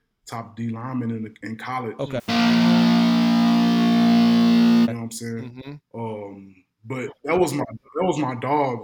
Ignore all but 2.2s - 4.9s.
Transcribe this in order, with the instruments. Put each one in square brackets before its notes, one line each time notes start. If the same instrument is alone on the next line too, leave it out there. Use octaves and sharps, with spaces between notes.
[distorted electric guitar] A#2 F3